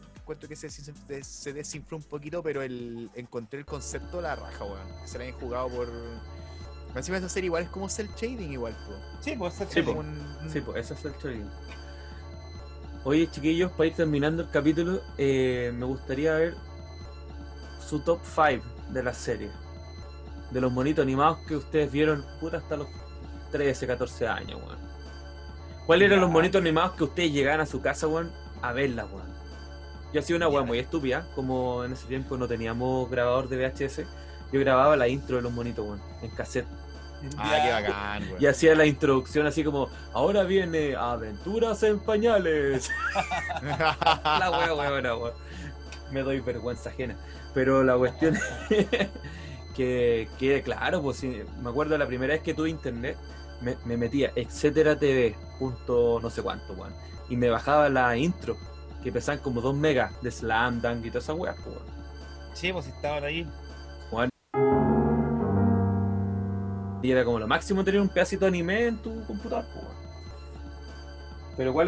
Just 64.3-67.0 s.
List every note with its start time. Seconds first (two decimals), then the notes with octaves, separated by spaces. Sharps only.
64.54 C3 G#4
64.71 D2
64.88 A#3
65.05 A#3
65.23 A#3
65.40 G2
65.56 A#3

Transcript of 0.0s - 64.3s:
encuentro que se, se, se desinfló un poquito, pero el, encontré el concepto de la raja, weón. Que se la habían jugado por. Encima esa serie igual es como cel shading igual, po. Sí, pues Sí, Como po. un- Sí, pues ese es el trading. Oye, chiquillos, para ir terminando el capítulo, eh, me gustaría ver su top 5 de la serie. De los monitos animados que ustedes vieron puta, hasta los 13, 14 años, weón. ¿Cuáles eran los monitos animados que ustedes llegaban a su casa, weón, a verla, weón? Yo hacía una weón muy estúpida, como en ese tiempo no teníamos grabador de VHS. Yo grababa la intro de los monitos, weón, en cassette. Ah, qué bacán, weón. Y hacía la introducción así como, ahora viene Aventuras en Pañales. la wea, wea, wea, wea. Me doy vergüenza ajena. Pero la cuestión es que, que, claro, pues sí, me acuerdo la primera vez que tuve internet, me, me metía etcétera TV, punto no sé cuánto, weón. Y me bajaba la intro, que pesaban como 2 megas de Slam Dunk y todas esas weas, pues, weón. Sí, pues estaban ahí. Weón,